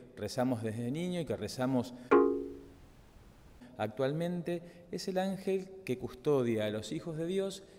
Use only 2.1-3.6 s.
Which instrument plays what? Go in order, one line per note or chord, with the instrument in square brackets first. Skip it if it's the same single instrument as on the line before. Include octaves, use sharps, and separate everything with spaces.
[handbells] C#4 F4 F#4 G#4 A#4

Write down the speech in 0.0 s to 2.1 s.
rezamos desde niño y que rezamos